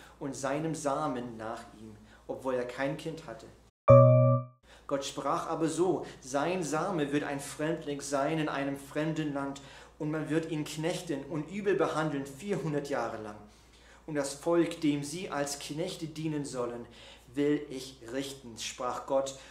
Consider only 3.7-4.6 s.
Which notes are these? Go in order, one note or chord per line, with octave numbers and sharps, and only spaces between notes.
B2 C#5 D#5 D6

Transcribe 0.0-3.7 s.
und seinem Samen nach ihm, obwohl er kein Kind hatte.